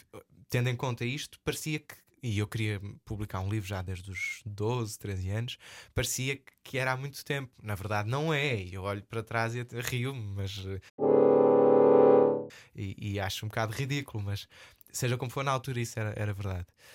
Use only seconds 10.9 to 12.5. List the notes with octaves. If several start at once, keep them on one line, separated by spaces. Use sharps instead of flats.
A2 D3 C4 G4 G#4 B4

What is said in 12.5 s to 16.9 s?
e, e, acho um bocado ridículo, mas seja como for, na altura isso era, era verdade.